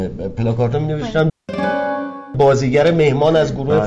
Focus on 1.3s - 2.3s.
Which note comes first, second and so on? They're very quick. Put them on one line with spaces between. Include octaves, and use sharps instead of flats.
C5 D5 C#4 B4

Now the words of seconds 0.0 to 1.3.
پلاکارتا می نوشتن بله.